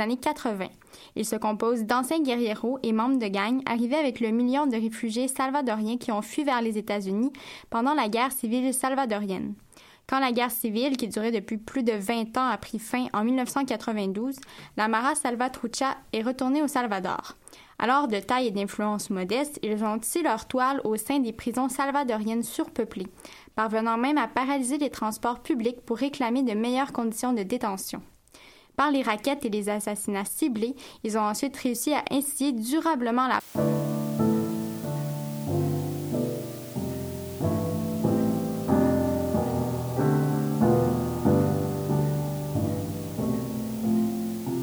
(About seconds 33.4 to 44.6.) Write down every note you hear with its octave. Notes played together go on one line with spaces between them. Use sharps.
D3 A3 E4 B4 D5
A2 E3 B3 E4 A4
D3 A3 D4
G2 D3 F3 C4 F4
B2 B3 E4 A4 D5
F2 C3 G3
A1 G2 E3 A3 E4
A1 A2 E3 G3 C4
F2 C3 G3 D4
E1 E2 B2
D3 A3 C4 G4
E1 E2 B2 B3 F4
G2 D3 G3 B3 D4
D2 D3 G3 D4
A1 G2 E3
C2 B2 A3 C4 G4
A2 F3 C4 F4
C3 F3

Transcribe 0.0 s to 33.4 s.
années 80. Il se compose d'anciens guerrieros et membres de gangs arrivés avec le million de réfugiés salvadoriens qui ont fui vers les États-Unis pendant la guerre civile salvadorienne. Quand la guerre civile, qui durait depuis plus de 20 ans, a pris fin en 1992, la Mara Salvatrucha est retournée au Salvador. Alors de taille et d'influence modeste, ils ont tissé leur toile au sein des prisons salvadoriennes surpeuplées, parvenant même à paralyser les transports publics pour réclamer de meilleures conditions de détention. Par les raquettes et les assassinats ciblés, ils ont ensuite réussi à instiller durablement la